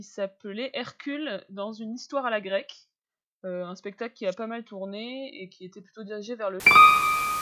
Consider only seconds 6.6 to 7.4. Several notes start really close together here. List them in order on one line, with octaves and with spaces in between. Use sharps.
D7 D6 D#6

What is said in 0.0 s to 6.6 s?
s'appelait Hercule dans une histoire à la grecque. Euh, un spectacle qui a pas mal tourné et qui était plutôt dirigé vers le